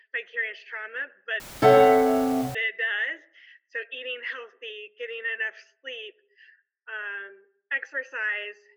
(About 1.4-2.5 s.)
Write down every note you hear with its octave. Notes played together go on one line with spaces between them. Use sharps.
C3 A4 C#5 E5 F#5